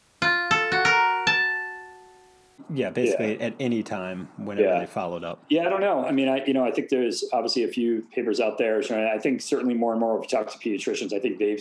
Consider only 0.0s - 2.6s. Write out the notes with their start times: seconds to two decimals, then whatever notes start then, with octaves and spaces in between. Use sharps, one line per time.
0.22 F4
0.51 A4
0.72 F#4
0.85 A#4
1.27 A5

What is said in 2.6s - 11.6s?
yeah. Basically, yeah. at any time, whenever yeah. they followed up. Yeah, I don't know. I mean, I you know, I think there's obviously a few papers out there. So I think certainly more and more, if you talk to pediatricians, I think they've